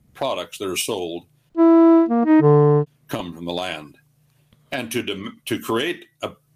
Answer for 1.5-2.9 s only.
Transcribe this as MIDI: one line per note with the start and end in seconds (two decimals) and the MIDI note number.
1.57 2.03 64
2.09 2.24 58
2.25 2.40 63
2.42 2.80 50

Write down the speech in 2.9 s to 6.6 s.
come from the land. And to, dem- to create a,